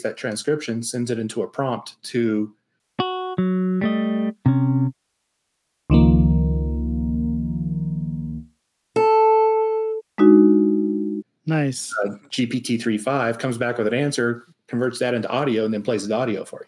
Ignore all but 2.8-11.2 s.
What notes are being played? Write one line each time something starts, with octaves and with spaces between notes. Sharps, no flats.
F#4
F#3
G3 A3 D#5
C3 C#4
C#2 D#3 F3 A#3
A4
G#3 D4 D#4 F#4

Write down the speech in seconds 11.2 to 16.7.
nice uh, GPT 3.5, comes back with an answer, converts that into audio, and then plays the audio for